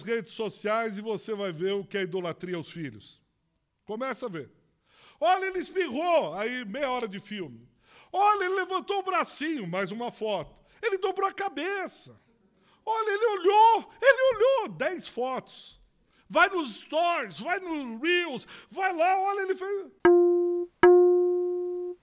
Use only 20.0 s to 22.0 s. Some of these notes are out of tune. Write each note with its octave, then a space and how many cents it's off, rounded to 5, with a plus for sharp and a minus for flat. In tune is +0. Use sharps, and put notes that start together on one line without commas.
F4 +5
F4 +35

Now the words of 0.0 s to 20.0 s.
redes sociais e você vai ver o que é idolatria aos filhos. Começa a ver. Olha, ele espirrou, aí meia hora de filme. Olha, ele levantou o bracinho, mais uma foto. Ele dobrou a cabeça. Olha, ele olhou, ele olhou, dez fotos. Vai nos stories, vai nos reels, vai lá, olha, ele fez.